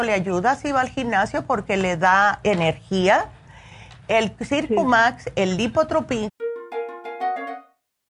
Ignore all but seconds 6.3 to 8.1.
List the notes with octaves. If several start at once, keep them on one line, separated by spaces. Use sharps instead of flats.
A#4
F4
A#4 F5 G#5
F4
A#4 F5 G#5
F#4 D#5 F#5
C#4 C#5 F5
D#5 F#5